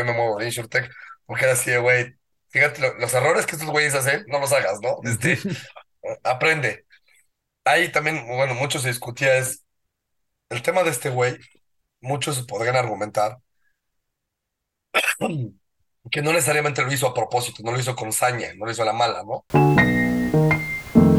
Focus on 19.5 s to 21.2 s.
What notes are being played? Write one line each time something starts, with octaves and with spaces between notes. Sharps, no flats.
D3 F#4 G#5 E7
B1 B2 A#6 C7
D#3
C7
F2 D#3 A3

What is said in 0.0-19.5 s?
me muevo, de InsurTech, porque era así, güey, fíjate, los errores que estos güeyes hacen, no los hagas, ¿no? Este, aprende. Ahí también, bueno, mucho se discutía es el tema de este güey, muchos podrían argumentar que no necesariamente lo hizo a propósito, no lo hizo con saña, no lo hizo a la mala, ¿no?